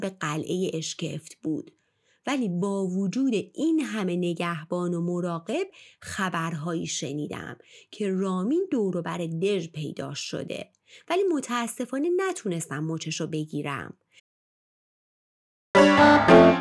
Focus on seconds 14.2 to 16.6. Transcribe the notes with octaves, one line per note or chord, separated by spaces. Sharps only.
G3 D4 C#5
G#1 D2 D4
F2 F3 A3 C4 C#4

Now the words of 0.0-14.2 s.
به قلعه اشکفت بود. ولی با وجود این همه نگهبان و مراقب خبرهایی شنیدم که رامین دورو بر دژ پیدا شده. ولی متاسفانه نتونستم مچش رو بگیرم.